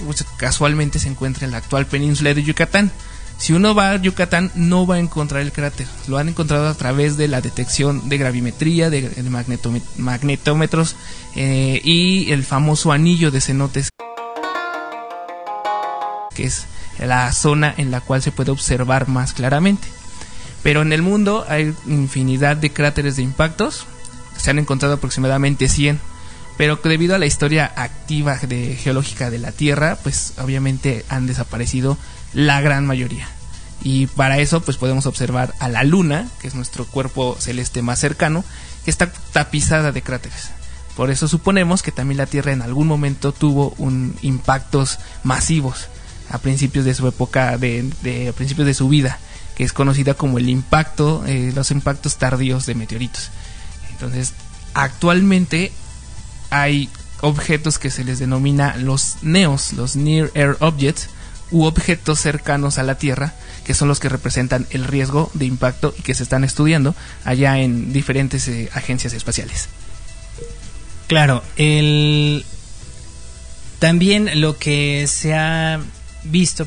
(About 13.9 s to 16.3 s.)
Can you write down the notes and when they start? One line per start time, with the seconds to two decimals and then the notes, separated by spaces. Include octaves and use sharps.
13.99 A#3
14.17 A#3
14.36 D#3
14.43 F#4
14.54 D#3 F4
14.74 D#3
14.92 A#3
15.10 F3
15.28 F3
15.47 G#3
15.65 G#3 F#4
15.83 F3
16.01 G#3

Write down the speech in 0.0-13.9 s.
pues, casualmente se encuentra en la actual península de Yucatán. Si uno va a Yucatán no va a encontrar el cráter, lo han encontrado a través de la detección de gravimetría, de, magnetómetros eh, y el famoso anillo de cenotes